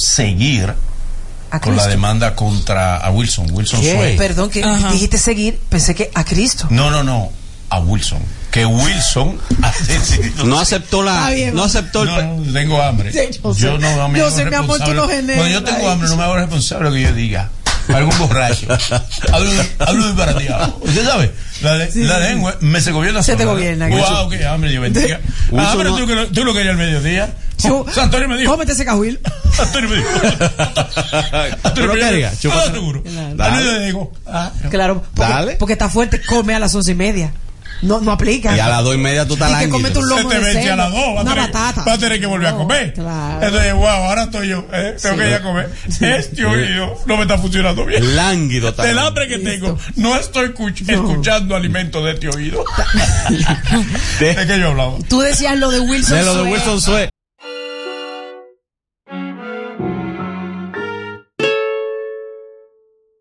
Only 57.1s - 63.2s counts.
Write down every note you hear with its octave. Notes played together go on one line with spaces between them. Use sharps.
D4 B4 F6
F#4
F#3 C#4
A3 B3 F5
C2 F2 F#3 G#3 E4 F4
F#2 E6
G#2 G#4 A#4 A6
A4 C#5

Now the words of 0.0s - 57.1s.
seguir A con la Cristo. demanda contra a Wilson. Wilson Sway. Perdón, que Ajá. dijiste seguir, pensé que a Cristo. No, no, no, a Wilson. Que Wilson ha decidido No aceptó la. Bien. No aceptó el. No, no, tengo hambre. Sí, yo sé. yo no me Yo hago sé, mi amor, tú responsable. no generas Cuando yo tengo hambre, no me hago responsable de lo que yo diga. Algún borracho. hablo, hablo disparatado. ¿Usted sabe? La, de- la lengua me se gobierna Se te sola. gobierna, Wow, qué hambre, Dios bendiga. Ah, pero no- tú, que lo- tú lo querías al mediodía. Chu- O sea, Antonio me dijo. Cómete ese cajuil. Antonio me dijo. ¿Tú lo querías? Ah, Chúpate. seguro. Claro. Al mediodía digo. Ah, no. Claro, porque, Dale. porque está fuerte, come a las once y media. No, no aplica. Y a las dos y media tú estás Y que lánguido. comete un Se lomo te de vence a las dos. Va a, una tener, batata. va a tener que volver a comer. claro. Entonces, wow, ahora estoy yo. eh, tengo que ir a comer. Este oído no me está funcionando bien. Lánguido está. Del hambre que tengo, no estoy escuch- escuchando alimentos de este oído. ¿De qué yo hablaba? Tú decías lo de Wilson De lo de Wilson Sue.